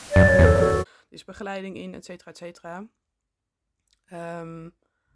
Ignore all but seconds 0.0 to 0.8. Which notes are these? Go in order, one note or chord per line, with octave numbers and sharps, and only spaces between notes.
D5
F#2
C#5
E2
A4
F#4